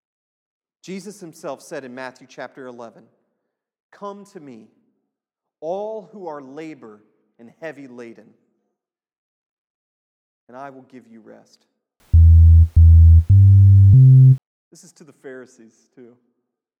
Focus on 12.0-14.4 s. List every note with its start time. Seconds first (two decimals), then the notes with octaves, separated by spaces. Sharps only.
12.14 E2
12.76 E2
13.30 G2
13.93 C3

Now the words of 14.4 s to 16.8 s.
This is to the Pharisees, too.